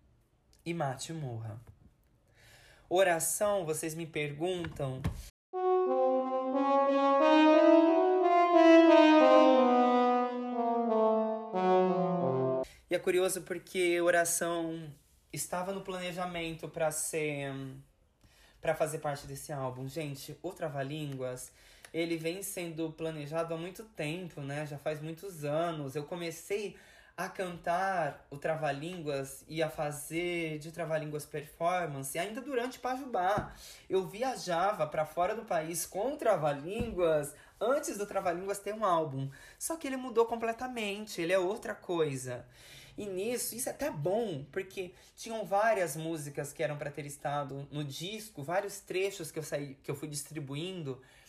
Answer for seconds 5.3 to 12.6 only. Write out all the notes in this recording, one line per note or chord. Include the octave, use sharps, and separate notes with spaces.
F#4
C4
C4
C#4
C#4
D#4
E4
F#4
F4
E4
D#4
C4
B3
A#3
A3
F#3
F3
C3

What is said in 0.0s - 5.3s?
e Mate Morra. Oração, vocês me perguntam,